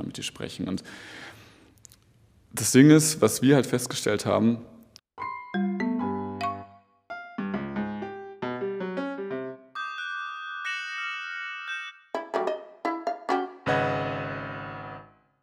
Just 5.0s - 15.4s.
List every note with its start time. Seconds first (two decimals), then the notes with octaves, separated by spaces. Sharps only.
5.18 B5 C6 C7
5.54 G3 F4
5.80 A3 B3
5.99 G2 G#5 B5
6.41 F5 C#6
7.10 F5
7.38 G2
7.54 C#2
7.76 G#2
8.02 G4
8.42 B2
8.61 G3
8.80 F#3
8.97 C#4
9.18 G3
9.31 C3
9.75 D6 D#6 G6
9.98 F#6
10.65 F#6 A#6 C#7 E7 F#7
10.98 F6
11.68 G6 E7
12.15 E4
12.34 F#3 G3 A3
12.47 D#5
12.85 E4 F5
13.07 F5
13.29 C#4 F#4 G4
13.66 G#1 C#3 B4 D#5 F#5 G#6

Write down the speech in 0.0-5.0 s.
mal mit dir sprechen. Und das Ding ist, was wir halt festgestellt haben,